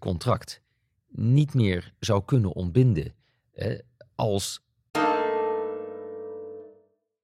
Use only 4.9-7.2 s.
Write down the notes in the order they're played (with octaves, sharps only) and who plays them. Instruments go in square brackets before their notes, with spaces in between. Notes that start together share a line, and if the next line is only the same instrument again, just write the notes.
[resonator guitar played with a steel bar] G2 A3 A#3 D#4 A4